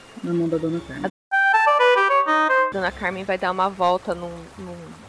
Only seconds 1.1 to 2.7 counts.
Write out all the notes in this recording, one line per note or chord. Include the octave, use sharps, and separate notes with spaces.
G5
A5
D5
B4
G4
C#5
D#4
C5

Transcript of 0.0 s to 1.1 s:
na mão da Dona A Carmen.